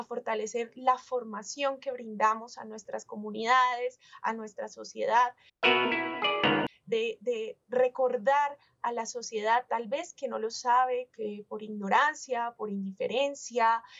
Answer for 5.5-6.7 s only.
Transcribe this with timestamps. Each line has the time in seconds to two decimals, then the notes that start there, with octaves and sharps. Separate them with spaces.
5.63 B2 B3 F#4 A#4 B4 E5
5.92 E4
6.22 G#4 D5
6.43 C#2 G#2 D#3 B3 A#5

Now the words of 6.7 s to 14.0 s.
de, recordar a la sociedad, tal vez que no lo sabe, que por ignorancia, por indiferencia,